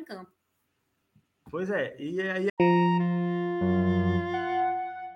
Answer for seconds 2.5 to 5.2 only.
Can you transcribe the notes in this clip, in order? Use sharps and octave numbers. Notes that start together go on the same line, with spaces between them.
F3 A#5
F4
F#2
F#5